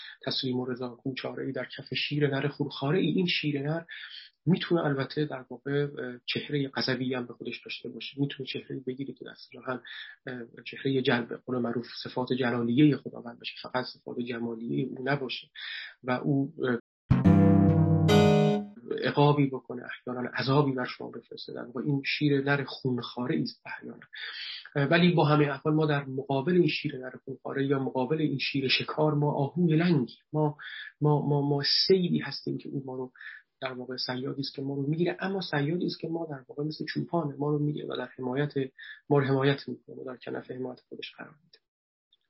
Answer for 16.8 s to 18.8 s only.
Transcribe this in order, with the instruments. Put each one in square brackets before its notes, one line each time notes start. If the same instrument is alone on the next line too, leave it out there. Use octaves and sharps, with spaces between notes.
[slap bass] C3 F#3 A#3
[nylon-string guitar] G2 E3 [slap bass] G3 A3 D4
[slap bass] D#3
[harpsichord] G#2 D4 D#5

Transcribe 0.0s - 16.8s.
تسلیم و رضا چاره ای در کف شیر نر خورخاره ای این شیر نر می‌تونه البته در واقع چهره قذبی هم به خودش داشته باشه. می‌تونه چهره بگیری که دست هم چهره جلب قول معروف صفات جلالیه خداوند باشه. فقط صفات جمالیه او نباشه و او